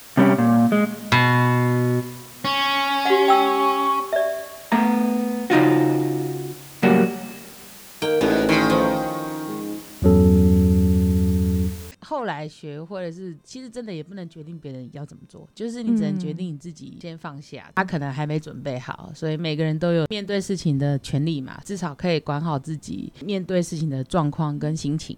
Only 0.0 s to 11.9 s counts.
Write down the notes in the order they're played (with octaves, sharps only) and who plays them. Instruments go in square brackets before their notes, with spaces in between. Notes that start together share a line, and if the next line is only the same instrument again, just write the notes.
[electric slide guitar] C3 G3 C#4 G4
A#2
G#3
[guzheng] B2
[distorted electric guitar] C#4
[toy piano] G4 F#5
G5 E6
D5 E5
[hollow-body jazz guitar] A3 B3 A#5
C#3 D#4 F4 F#4
A2 C#3 F#3 G3 A#3 F#4
[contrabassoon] D#3 [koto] A#3 G5
[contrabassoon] A1 [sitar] G#2 [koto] B3
[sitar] D#3 [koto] C#4 F4
[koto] F3
[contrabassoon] G#2
[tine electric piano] E2 G2 F#3 C#4 A4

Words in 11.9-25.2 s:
后来学会了是，其实真的也不能决定别人要怎么做，就是你只能决定你自己先放下。他可能还没准备好，所以每个人都有面对事情的权利嘛，至少可以管好自己面对事情的状况跟心情。